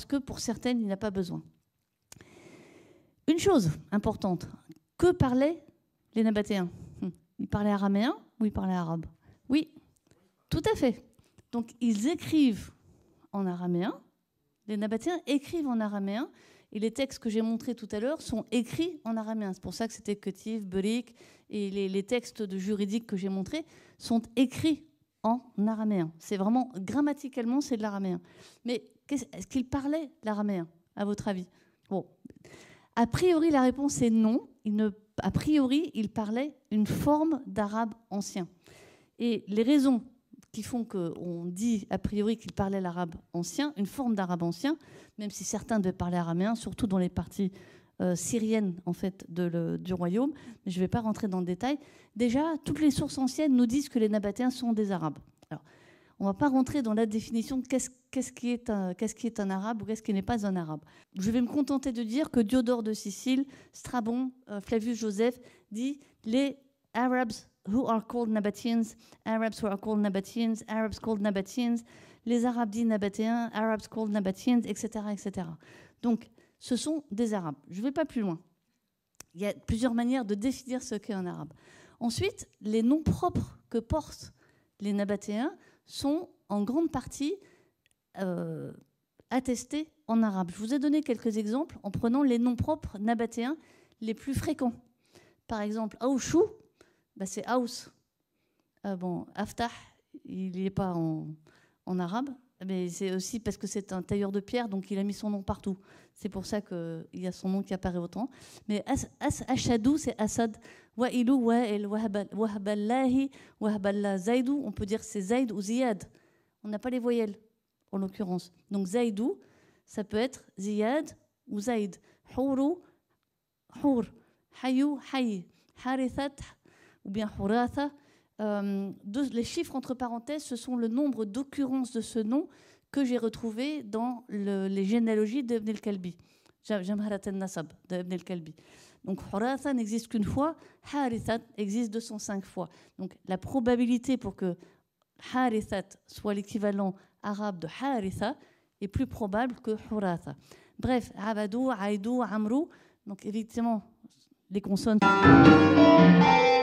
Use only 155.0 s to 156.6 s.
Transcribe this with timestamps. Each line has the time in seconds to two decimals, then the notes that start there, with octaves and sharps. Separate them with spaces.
155.02 G3
155.23 F1 C#3 E3 A#3 C4 E6 A6
155.45 G2 D#3 C#5 C6
155.77 D4 E4
155.98 F#2 F3
156.21 G4 A4 B4 C5 G5 A5 A#5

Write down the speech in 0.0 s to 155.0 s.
que pour certaines, il n'y a pas besoin. Une chose importante, que parlaient les Nabatéens? Hum, Ils parlaient araméen ou ils parlaient arabe? Oui, tout à fait. Donc ils écrivent en araméen, les Nabatéens écrivent en araméen, et les textes que j'ai montrés tout à l'heure sont écrits en araméen. C'est pour ça que c'était Ketiv, Berik, et les, textes de juridiques que j'ai montrés sont écrits en araméen. C'est vraiment, grammaticalement, c'est de l'araméen. Mais est-ce qu'ils parlaient l'araméen, à votre avis? Bon. A priori, la réponse est non. Il a priori, ils parlaient une forme d'arabe ancien. Et les raisons qui font qu'on dit a priori qu'ils parlaient l'arabe ancien, une forme d'arabe ancien, même si certains devaient parler araméen, surtout dans les parties euh, syriennes du royaume. Mais je ne vais pas rentrer dans le détail. Déjà, toutes les sources anciennes nous disent que les Nabatéens sont des Arabes. On ne va pas rentrer dans la définition de qu'est-ce qui, est un, arabe ou qu'est-ce qui n'est pas un arabe. Je vais me contenter de dire que Diodore de Sicile, Strabon, euh, Flavius Joseph dit les Arabs who are called Nabateans, Arabs who are called Nabateans, Arabs called Nabateans, les Arabes dits Nabatéens, Arabs called Nabateans, etc., etc. Donc, ce sont des Arabes. Je ne vais pas plus loin. Il y a plusieurs manières de définir ce qu'est un Arabe. Ensuite, les noms propres que portent les Nabatéens sont en grande partie euh, attestés en arabe. Je vous ai donné quelques exemples en prenant les noms propres nabatéens les plus fréquents. Par exemple, Aouchou, bah, c'est house. Euh, bon, Aftah, il n'est pas en, arabe, mais c'est aussi parce que c'est un tailleur de pierre, donc il a mis son nom partout. C'est pour ça qu'il y a son nom qui apparaît autant. Mais As, Ashadou, c'est Assad. Wa'ilu, Wa'il, Wahballahi, Wahballah, Zaidou. On peut dire c'est Zaid ou Ziyad. On n'a pas les voyelles, en l'occurrence. Donc Zaidou, ça peut être Ziyad ou Zaid. Hourou, Hour. Hayou, Hay. Harithat, ou bien Huratha. Euh, les chiffres entre parenthèses, ce sont le nombre d'occurrences de ce nom que j'ai retrouvé dans les généalogies d'Ibn al-Kalbi. Jamharat al-Nasab d'Ibn al-Kalbi. Donc Huratha n'existe qu'une fois, Harithat existe 205 fois. Donc la probabilité pour que Harithat soit l'équivalent arabe de Haritha est plus probable que Huratha. Bref, Abadou, Aïdou, Amrou, donc évidemment les consonnes